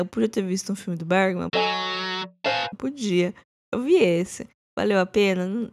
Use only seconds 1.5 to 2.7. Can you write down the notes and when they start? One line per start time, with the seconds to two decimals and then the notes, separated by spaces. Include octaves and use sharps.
1.54 F#3 A4 D#5 G#5
2.45 B4 C5 F5 G#5 A5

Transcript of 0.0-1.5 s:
Eu podia ter visto um filme do Bergman?